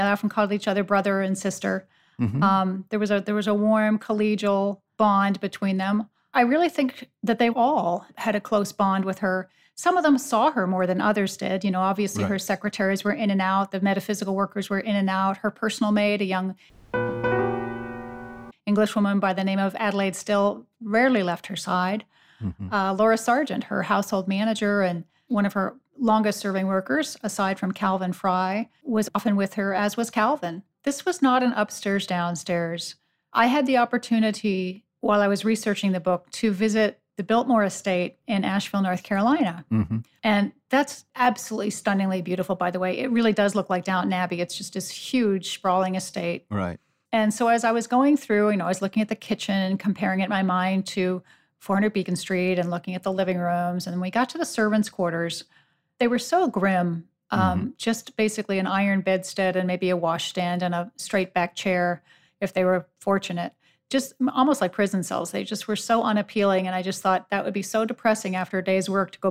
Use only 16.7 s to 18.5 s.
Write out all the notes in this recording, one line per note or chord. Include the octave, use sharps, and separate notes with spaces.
A#2 B4
A#2
A#2 B4
F#4
A#2 G4